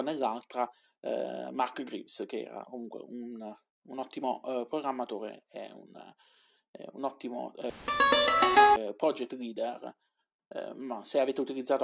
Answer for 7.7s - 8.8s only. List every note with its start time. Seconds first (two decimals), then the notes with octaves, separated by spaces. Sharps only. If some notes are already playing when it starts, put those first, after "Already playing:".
7.88 D5
8.00 C#5
8.12 D5
8.28 E5
8.42 F#4
8.56 G#4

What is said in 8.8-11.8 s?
project leader eh, ma se avete utilizzato